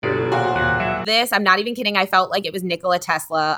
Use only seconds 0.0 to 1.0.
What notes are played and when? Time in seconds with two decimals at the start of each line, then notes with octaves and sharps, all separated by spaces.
0.03 G1 B2 F#3 G#3 D5
0.32 G#1 A#2 F#4 F5 G5
0.55 D#2 F#5
0.80 F#3 E5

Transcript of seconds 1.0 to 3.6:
this, I'm not even kidding. I felt like it was Nikola Tesla